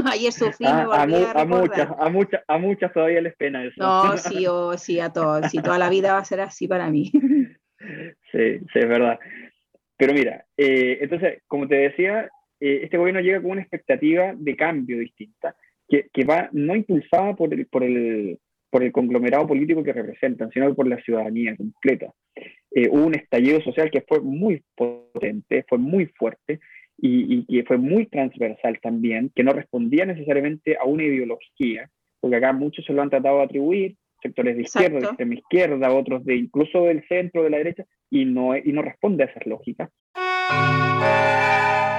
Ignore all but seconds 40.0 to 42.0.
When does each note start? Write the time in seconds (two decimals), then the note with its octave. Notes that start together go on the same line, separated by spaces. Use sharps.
40.18 F#4
40.50 A2 D3 C4
41.01 G#3 C#5 D#5 G5 A5 B5 F#6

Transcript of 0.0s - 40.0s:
Ayer sufrí, me ah, a, muchas, a, muchas, a muchas todavía les pena eso. No, sí, oh, sí, a todos. Sí, toda la vida va a ser así para mí. Sí, sí, es verdad. Pero mira, eh, entonces, como te decía, eh, este gobierno llega con una expectativa de cambio distinta, que, que va no impulsada por el, por, el, por el conglomerado político que representan, sino por la ciudadanía completa. Eh, hubo un estallido social que fue muy potente, fue muy fuerte, y, que fue muy transversal también, que no respondía necesariamente a una ideología, porque acá muchos se lo han tratado de atribuir, sectores de izquierda, de extrema izquierda, otros de incluso del centro, de la derecha, y no, y no responde a esas lógicas.